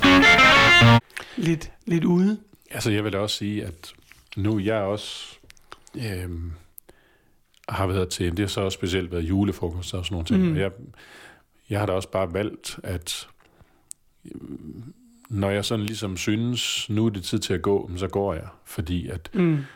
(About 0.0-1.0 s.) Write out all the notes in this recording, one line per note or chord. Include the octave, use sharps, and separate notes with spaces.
C#4 F#4
A4 F5
C4 D#4
C#4 A4
F4
A#2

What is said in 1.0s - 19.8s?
lidt, lidt ude. Altså jeg vil da også sige, at nu jeg også øh, har været til, det har så også specielt været julefrokost og sådan nogle ting. Mm. Jeg, jeg har da også bare valgt, at når jeg sådan ligesom synes, nu er det tid til at gå, så går jeg. Fordi at mm.